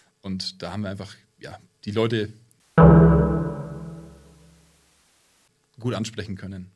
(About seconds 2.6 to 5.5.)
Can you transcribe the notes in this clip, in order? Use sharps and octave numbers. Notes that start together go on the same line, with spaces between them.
C#2 D3 E3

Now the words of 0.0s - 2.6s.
und da haben wir einfach ja, die Leute